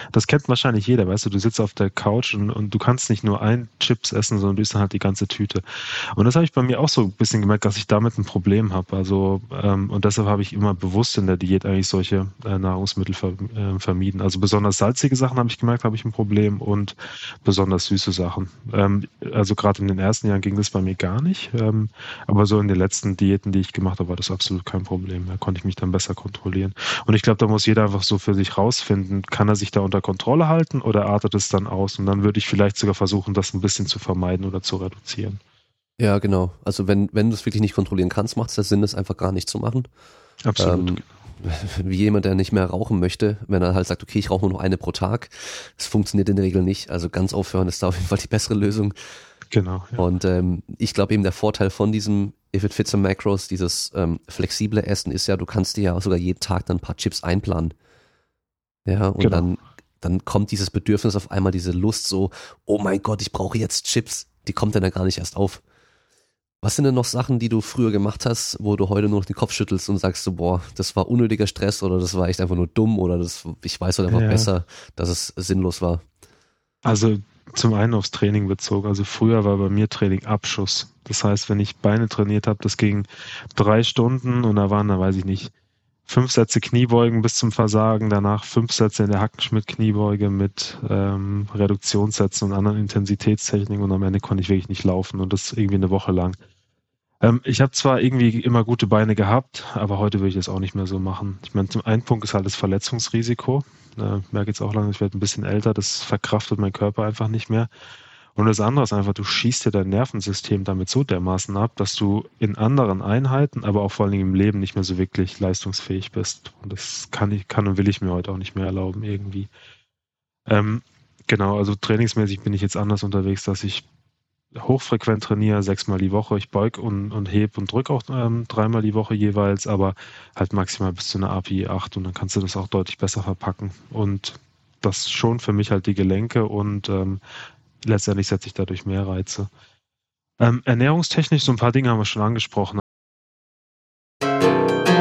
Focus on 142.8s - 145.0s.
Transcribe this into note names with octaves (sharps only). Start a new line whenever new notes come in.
C#3 C5 E5
F#2 B2 D#3 A5
G5
F3 F#3 D#4 F#4 G5 G#5